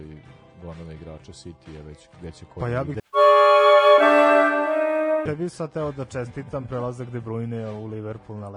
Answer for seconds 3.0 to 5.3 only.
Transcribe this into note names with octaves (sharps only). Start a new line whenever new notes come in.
G#4 D5 C#6 F6
D4 G4 E5 G6
D#4